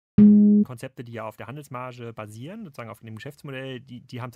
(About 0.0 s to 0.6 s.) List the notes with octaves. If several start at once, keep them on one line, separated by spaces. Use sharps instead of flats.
G#3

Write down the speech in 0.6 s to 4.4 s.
Konzepte, die ja auf der Handelsmarge basieren, sozusagen auf dem Geschäftsmodell, die, die haben es